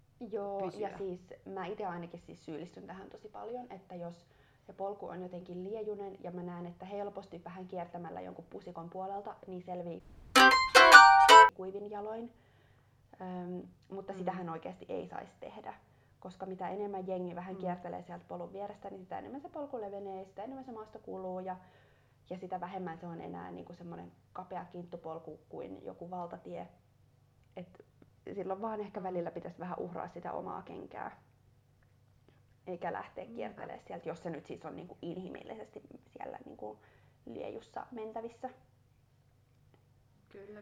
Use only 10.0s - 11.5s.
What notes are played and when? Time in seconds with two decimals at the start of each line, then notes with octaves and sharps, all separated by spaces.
10.36 C4 E4 G4
10.51 C6
10.75 E4 F#4 C5
10.92 G5 A#5 D6 F#6
11.29 A4 C5 E5 B5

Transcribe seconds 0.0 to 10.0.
Joo, pysyä. ja siis mä itse ainakin siis syyllistyn tähän tosi paljon, että jos se polku on jotenkin liejunen ja mä näen, että helposti vähän kiertämällä jonkun pusikon puolelta, niin selvii